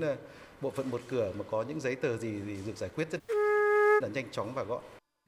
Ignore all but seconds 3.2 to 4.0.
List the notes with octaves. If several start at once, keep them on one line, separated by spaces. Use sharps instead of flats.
A#4
G#4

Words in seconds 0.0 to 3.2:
ờ, bộ phận một cửa mà có những giấy tờ gì thì được giải quyết rất